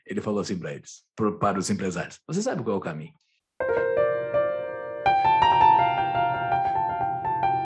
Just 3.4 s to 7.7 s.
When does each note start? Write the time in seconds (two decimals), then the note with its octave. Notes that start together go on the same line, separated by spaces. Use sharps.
3.60 C5
3.69 A#4
3.77 C5
3.97 D5
4.34 D5
5.06 G5
5.25 A5
5.42 A#5
5.52 A#5
5.61 A5
5.79 F5
5.98 G5
6.15 F5
6.34 F5
6.52 G5
6.65 G5
6.75 A5
6.89 F5
7.01 G5
7.25 A5
7.43 G5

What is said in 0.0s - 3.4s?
Ele falou assim para eles, pro, para os empresários, você sabe qual é o caminho.